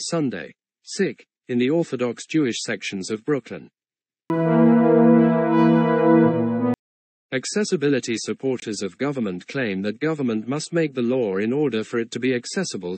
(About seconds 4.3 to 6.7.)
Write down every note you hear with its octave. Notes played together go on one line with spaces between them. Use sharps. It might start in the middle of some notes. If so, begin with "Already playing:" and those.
Already playing: E3 E4 B4
A#3
E3
E4
B4
A#3
A#2
B3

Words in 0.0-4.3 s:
Sunday, sick, in the Orthodox Jewish sections of Brooklyn.